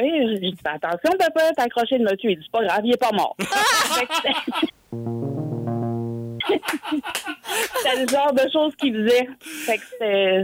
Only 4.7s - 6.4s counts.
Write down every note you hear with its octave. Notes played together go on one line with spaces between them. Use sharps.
A#2
A#2
C#3
D#3
A#2
A#2
A#2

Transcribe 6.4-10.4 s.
C'était- le genre de choses qu'il faisait. Fait que c'était...